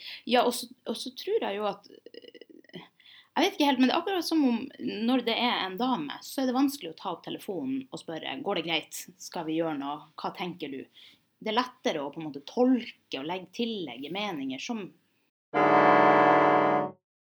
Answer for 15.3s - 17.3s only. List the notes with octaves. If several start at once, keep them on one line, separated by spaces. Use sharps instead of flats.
G#2 D3 F#3 G#3 A#3 E4